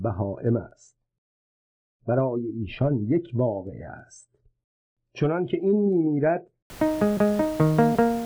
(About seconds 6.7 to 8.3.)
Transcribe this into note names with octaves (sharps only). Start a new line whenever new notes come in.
D#4
G#3
G#3
D#4
D#3
A#3
A#3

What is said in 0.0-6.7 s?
بهائم است. برای ایشان یک واقعه است. چنان که این میمیرد